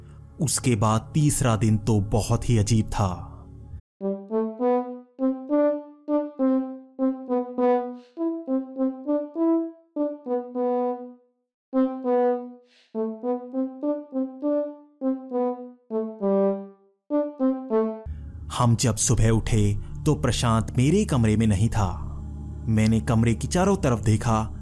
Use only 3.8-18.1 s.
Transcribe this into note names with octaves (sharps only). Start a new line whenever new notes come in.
G3
A3
B3
C4
D4
D4
C4
C4
B3
B3
E4
C4
C4
D4
E4
D4
B3
B3
C4
B3
A3
B3
C4
D4
C4
D4
C4
B3
A3
G3
D4
C4
A3